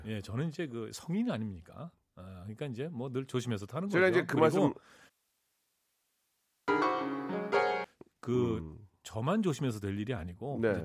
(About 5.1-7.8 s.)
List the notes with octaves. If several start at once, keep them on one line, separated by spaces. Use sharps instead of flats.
D3 D#3 G#4 A#4 B5 F6
E4 F#4 C5 F#5 C#6 D6
C#3
F#3 G#3
G#4 A#4 C5 C#5 F#5 G#5